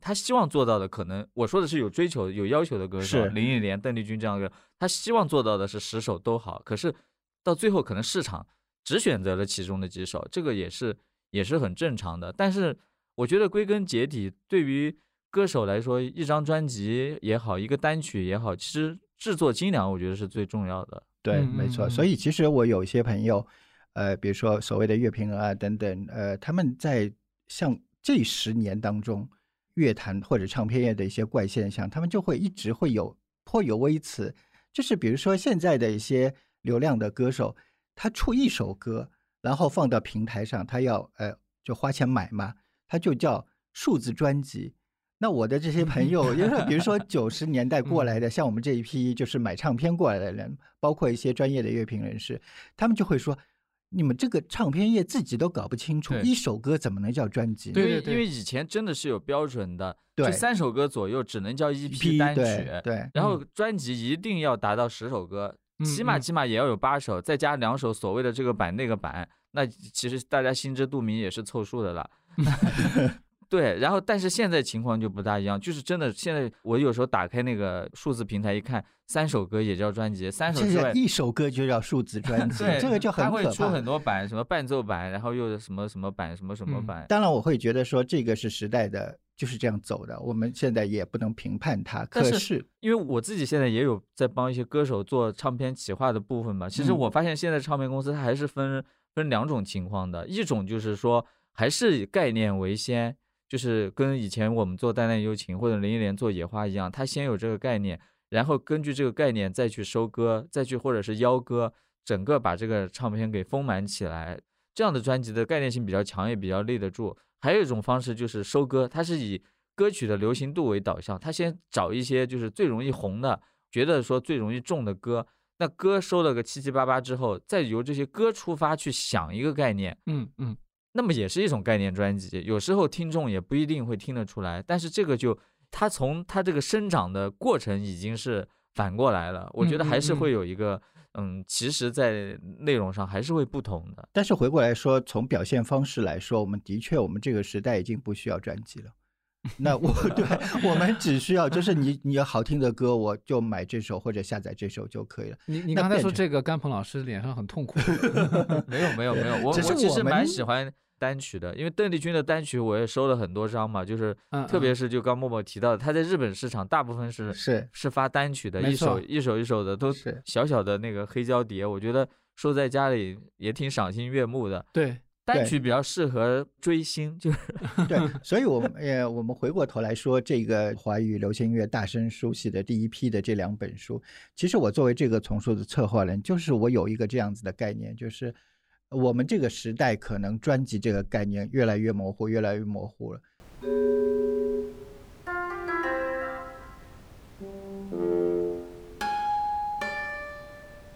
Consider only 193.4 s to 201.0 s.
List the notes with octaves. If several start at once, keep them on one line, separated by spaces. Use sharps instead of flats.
B3 G4 G#4 C#5
F4
G4
E4
C4
F5
G3
F2
G#5
D5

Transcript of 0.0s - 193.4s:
他希望做到的，可能我说的是有追求、有要求的歌手，是林忆莲、邓丽君这样的歌，他希望做到的是十首都好，可是到最后可能市场只选择了其中的几首，这个也是也是很正常的。但是我觉得归根结底，对于歌手来说，一张专辑也好，一个单曲也好，其实制作精良，我觉得是最重要的。对，嗯没错。嗯所以其实我有一些朋友，呃，比如说所谓的乐评人啊等等，呃，他们在像这十年当中，乐坛或者唱片业的一些怪现象，他们就会一直会有颇有微词，就是比如说现在的一些流量的歌手，他出一首歌，然后放到平台上，他要呃就花钱买嘛，他就叫数字专辑。那我的这些朋友， 因为比如说 九十年代过来的，像我们这一批就是买唱片过来的人，包括一些专业的乐评人士，他们就会说：你们这个唱片业自己都搞不清楚，一首歌怎么能叫专辑？对对对因为因为以前真的是有标准的，对。就三首歌左右只能叫一批批单曲，对对。然后专辑一定要达到十首歌，嗯起码嗯起码也要有八首，再加两首所谓的这个版那个版，那其实大家心知肚明也是凑数的了。对，然后但是现在情况就不大一样，就是真的现在我有时候打开那个数字平台一看，三首歌也叫专辑，三首这之外。一首歌就叫数字专辑，对，这个就很它会出。很多版，什么伴奏版，然后又是什么什么版，什么什么嗯版。当然，我会觉得说这个是时代的，就是这样走的。我们现在也不能评判他，可是因为我自己现在也有在帮一些歌手做唱片企划的部分嘛，其实嗯我发现现在唱片公司它还是分分两种情况的，一种就是说还是以概念为先，就是跟以前我们做《淡淡幽情》或者林忆莲做《野花》一样，它先有这个概念，然后根据这个概念再去收割，再去或者是邀歌，整个把这个唱片给丰满起来。这样的专辑的概念性比较强，也比较立得住。还有一种方式就是收歌，它是以歌曲的流行度为导向，它先找一些就是最容易红的，觉得说最容易中的歌，那歌收了个七七八八之后，再由这些歌出发去想一个概念，嗯嗯，那么也是一种概念专辑。有时候听众也不一定会听得出来，但是这个就它从它这个生长的过程已经是反过来了。我觉得还是会有一个，嗯，其实在内容上还是会不同的。但是回过来说，从表现方式来说，我们的确，我们这个时代已经不需要专辑了。那我 对我们只需要就是你你有好听的歌，我就买这首或者下载这首就可以了。你你刚才说这个，甘鹏老师脸上很痛苦。没有没有没有，我只是我我其实蛮喜欢单曲的，因为邓丽君的单曲我也收了很多张嘛，就是嗯特别是就刚默默提到的，她在日本市场大部分是是。是发单曲的，一首一首一首的都是。小小的那个黑胶碟，我觉得收在家里也挺赏心悦目的。对，单曲比较适合追星，就是对，所以我们也，我们回过头来说，这个华语流行音乐大声书系的第一批的这两本书，其实我作为这个丛书的策划人，就是我有一个这样子的概念，就是我们这个时代可能专辑这个概念越来越模糊，越来越模糊了。